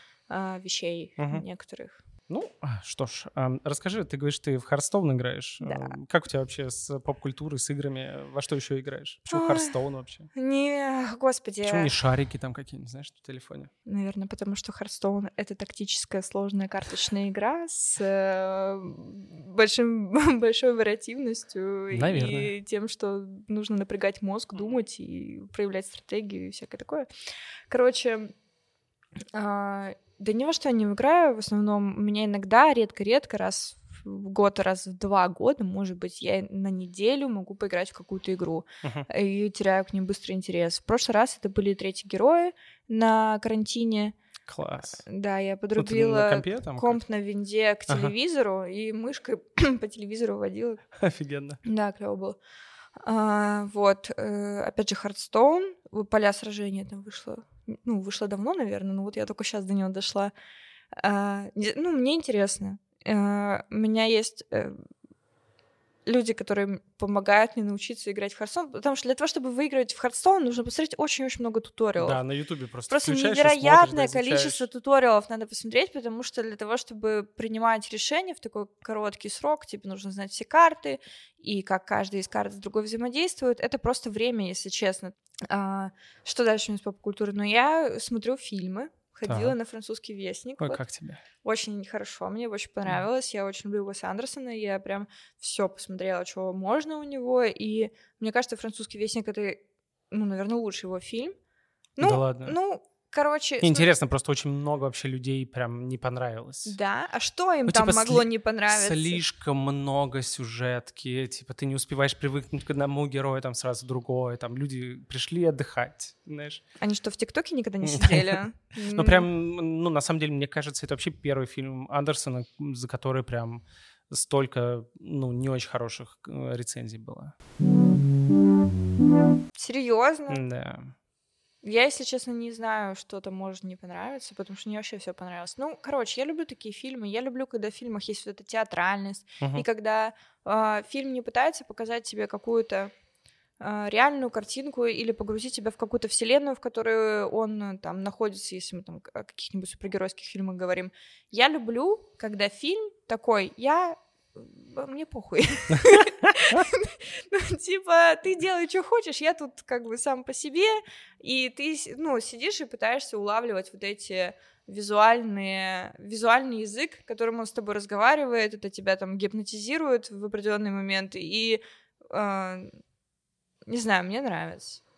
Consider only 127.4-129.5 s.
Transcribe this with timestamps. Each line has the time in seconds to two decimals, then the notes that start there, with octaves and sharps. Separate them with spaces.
127.59 D3 F#3 B3
127.94 C#3
128.28 G3 D4
128.63 F#2
128.98 E3 B3 D4